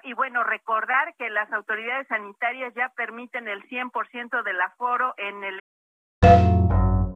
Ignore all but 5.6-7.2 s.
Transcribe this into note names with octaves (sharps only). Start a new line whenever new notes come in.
F2 A2 F#3 B4 F5
G#1 F#2